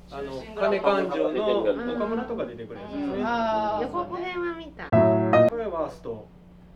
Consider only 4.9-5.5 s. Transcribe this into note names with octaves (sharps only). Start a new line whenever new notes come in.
A2 F#3 E5
A#2 D#5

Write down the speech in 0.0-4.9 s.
あの金勘定の岡村とか出てくるやつですね。予告編は見た。